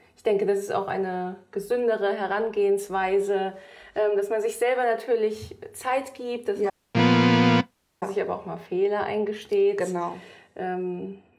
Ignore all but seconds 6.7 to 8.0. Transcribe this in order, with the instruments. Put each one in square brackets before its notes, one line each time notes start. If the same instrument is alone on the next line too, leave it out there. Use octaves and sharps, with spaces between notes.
[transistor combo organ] A#2 F3 B3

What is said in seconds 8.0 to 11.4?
man sich aber auch mal Fehler eingesteht. Genau. Ähm,